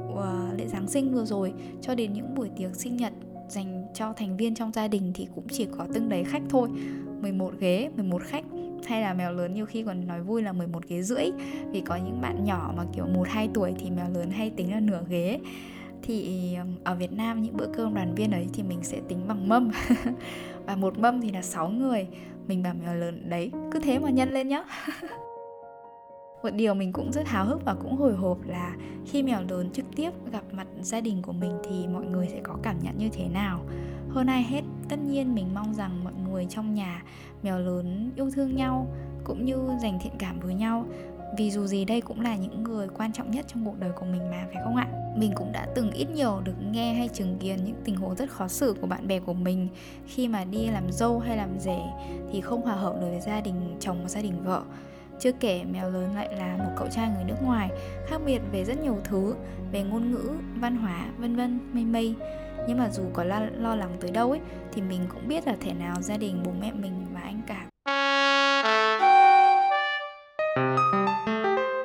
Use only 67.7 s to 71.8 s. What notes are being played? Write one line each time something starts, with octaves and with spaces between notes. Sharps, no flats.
C#4
A3
F#4 G5
D5
D#5
C3
D#6
G3
A5
A3
G4
C5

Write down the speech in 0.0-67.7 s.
uh, lễ giáng sinh vừa rồi cho đến những buổi tiệc sinh nhật dành cho thành viên trong gia đình thì cũng chỉ có từng đấy khách thôi 11 ghế, 11 khách hay là mèo lớn nhiều khi còn nói vui là 11 ghế rưỡi vì có những bạn nhỏ mà kiểu 1 2 tuổi thì mèo lớn hay tính là nửa ghế. Thì ở Việt Nam những bữa cơm đoàn viên ấy thì mình sẽ tính bằng mâm. và một mâm thì là 6 người. Mình bảo mèo lớn đấy, cứ thế mà nhân lên nhá. một điều mình cũng rất háo hức và cũng hồi hộp là khi mèo lớn trực tiếp gặp mặt gia đình của mình thì mọi người sẽ có cảm nhận như thế nào? Hơn ai hết, tất nhiên mình mong rằng mọi người trong nhà mèo lớn yêu thương nhau cũng như dành thiện cảm với nhau. Vì dù gì đây cũng là những người quan trọng nhất trong cuộc đời của mình mà, phải không ạ? Mình cũng đã từng ít nhiều được nghe hay chứng kiến những tình huống rất khó xử của bạn bè của mình. Khi mà đi làm dâu hay làm rể thì không hòa hợp được với gia đình, chồng và gia đình vợ chưa kể mèo lớn lại là một cậu trai người nước ngoài khác biệt về rất nhiều thứ về ngôn ngữ văn hóa vân vân mây mây. Nhưng mà dù có lo, lo lắng tới đâu ấy thì mình cũng biết là thể nào gia đình bố mẹ mình và anh cả